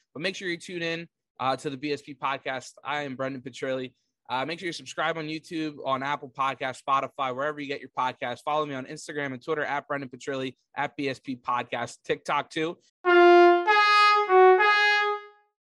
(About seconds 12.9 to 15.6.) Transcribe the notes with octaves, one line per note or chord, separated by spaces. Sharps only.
F4
G#4
F#4
G#4